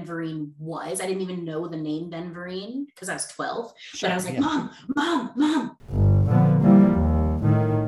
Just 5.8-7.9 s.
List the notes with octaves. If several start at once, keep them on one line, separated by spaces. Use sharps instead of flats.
G1
A#2 D3 F3 B3
E3 F3 G3 A#3
D#2
A2 D#3